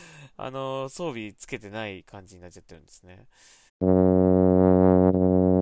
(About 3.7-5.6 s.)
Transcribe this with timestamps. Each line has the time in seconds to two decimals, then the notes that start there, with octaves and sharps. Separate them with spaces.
3.82 F#2
5.14 F#2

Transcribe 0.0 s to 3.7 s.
あの、装備つけてない感じになっちゃってるんですね。